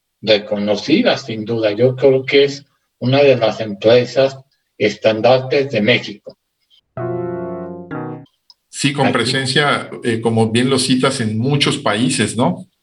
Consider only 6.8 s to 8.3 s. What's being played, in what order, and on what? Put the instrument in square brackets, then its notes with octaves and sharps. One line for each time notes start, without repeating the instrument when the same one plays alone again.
[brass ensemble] F#2 F3 [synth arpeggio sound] B2 [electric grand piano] F4 F#4 E5
[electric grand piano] B2 D#3 [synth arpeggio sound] C#4